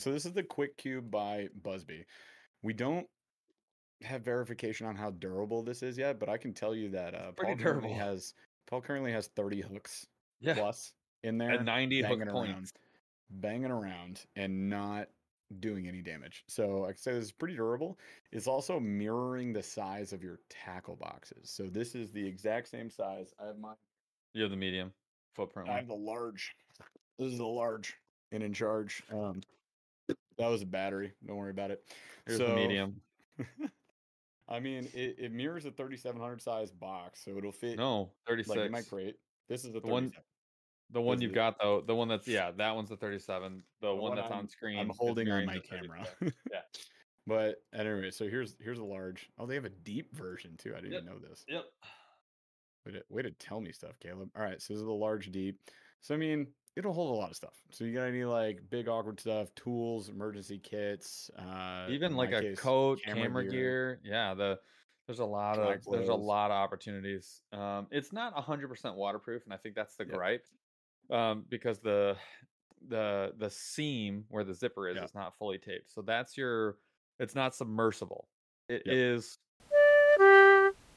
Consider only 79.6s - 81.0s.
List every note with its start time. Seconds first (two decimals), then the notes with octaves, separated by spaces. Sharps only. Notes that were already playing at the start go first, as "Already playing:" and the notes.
79.72 D5
80.18 G4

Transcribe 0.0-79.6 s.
So this is the Quick Cube by Buzbe. We don't have verification on how durable this is yet, but I can tell you that uh Paul currently has Paul currently has 30 hooks Yeah, plus in there and ninety hook banging points. around, banging around and not doing any damage. So I said, this is pretty durable. It's also mirroring the size of your tackle boxes. So this is the exact same size. I have mine. You have the medium footprint. I have the large. This is the large and in charge. Um, that was a battery. Don't worry about it. Here's so, the medium. I mean, it, it mirrors a 3700 size box, so it'll fit No, thirty like in my crate. This is The one- The one This you've got though, the one that's yeah, that one's the thirty seven. The, one one that's I'm- on screen. I'm holding on my camera. Yeah. But anyway, so here's here's a large. Oh, they have a deep version too. I didn't Yep. even know this. Yep. Way to, way to tell me stuff, Caleb. All right, so this is the large deep. So I mean, it'll hold a lot of stuff. So you got any like big awkward stuff, tools, emergency kits, uh, Even like a case, coat, camera, gear. Yeah, the there's a lot of there's a lot of opportunities. Um, it's not hundred percent waterproof, and I think that's the gripe. Um, because the the the seam where the zipper is is not fully taped. So that's your it's not submersible. It is Yep.